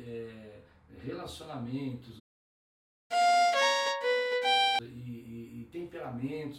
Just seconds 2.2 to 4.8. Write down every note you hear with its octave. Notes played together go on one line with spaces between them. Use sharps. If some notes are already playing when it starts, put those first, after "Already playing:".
F5
C#5 A#5
B4
G5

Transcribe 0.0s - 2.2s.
é, relacionamentos